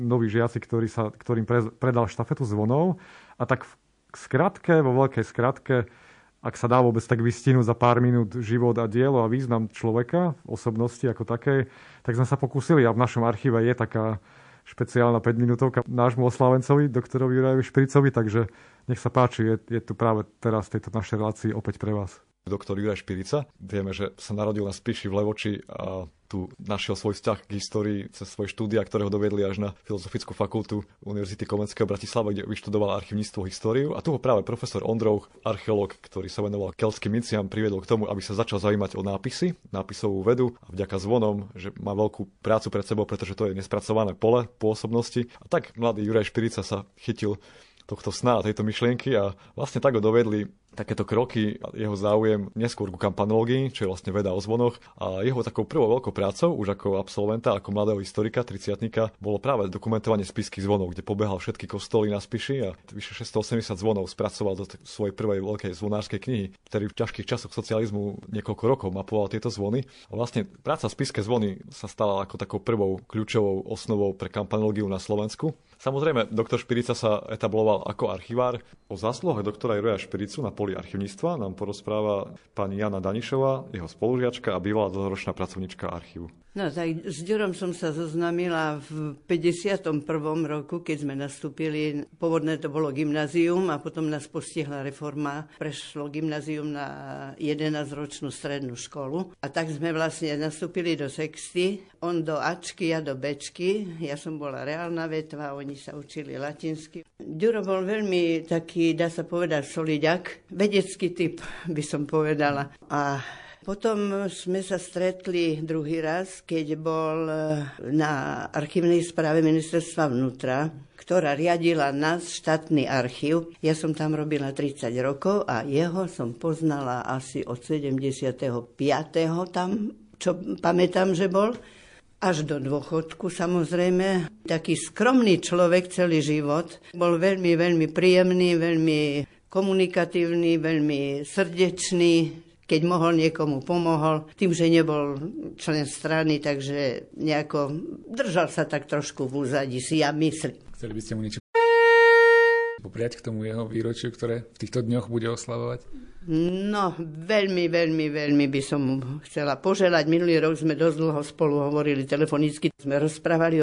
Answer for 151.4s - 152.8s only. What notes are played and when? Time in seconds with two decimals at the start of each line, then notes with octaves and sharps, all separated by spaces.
151.55 A#4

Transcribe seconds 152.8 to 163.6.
popriať k tomu jeho výročiu, ktoré v týchto dňoch bude oslavovať? No, veľmi, veľmi, veľmi by som chcela poželať. Minulý rok sme dosť dlho spolu hovorili telefonicky. Sme rozprávali